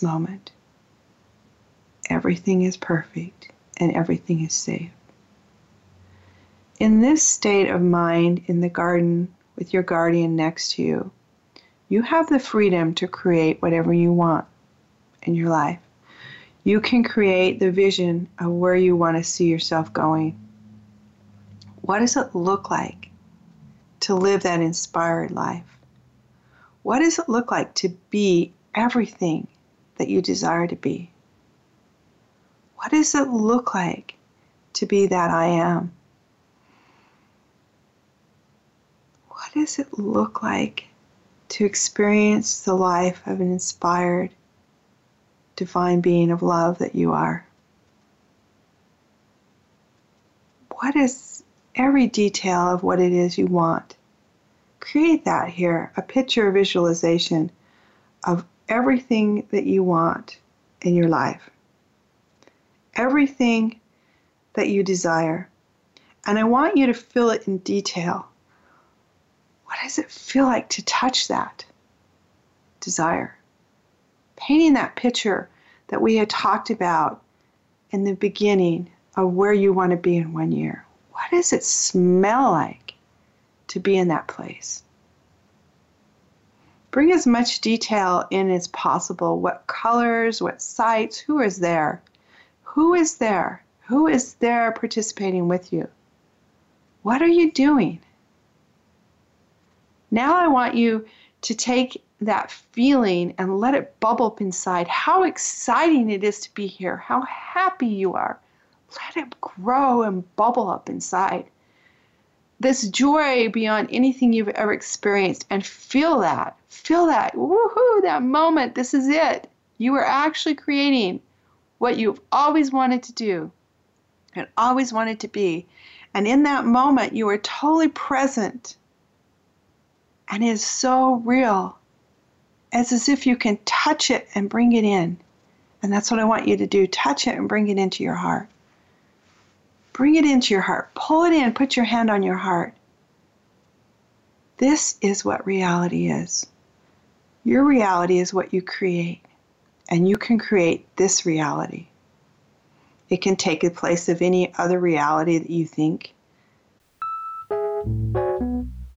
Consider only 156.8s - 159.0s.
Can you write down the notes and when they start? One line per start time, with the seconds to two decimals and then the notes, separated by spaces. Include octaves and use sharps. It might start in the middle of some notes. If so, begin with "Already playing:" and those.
157.02 E6
157.51 G#4 E5 G#5
157.84 C2 A2
158.15 F#4 C5 D5 G#5
158.40 C2 B3
158.62 B1